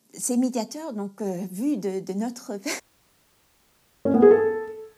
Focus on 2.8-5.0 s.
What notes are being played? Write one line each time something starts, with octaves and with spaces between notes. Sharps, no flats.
C#4
B3
G#4
A4